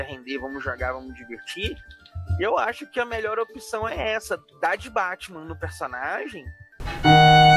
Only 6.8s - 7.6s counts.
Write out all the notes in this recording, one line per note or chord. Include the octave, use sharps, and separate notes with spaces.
D#3 F#5